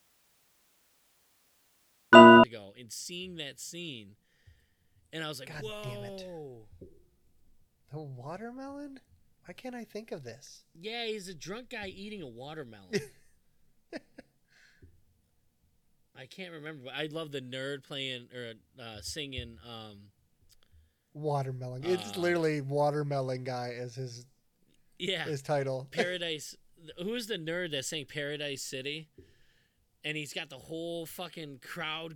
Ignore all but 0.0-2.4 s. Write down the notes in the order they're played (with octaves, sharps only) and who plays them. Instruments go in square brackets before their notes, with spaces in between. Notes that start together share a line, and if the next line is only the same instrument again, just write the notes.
[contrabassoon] A#2 [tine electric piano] E5 F#6 [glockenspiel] B5 D#6 F7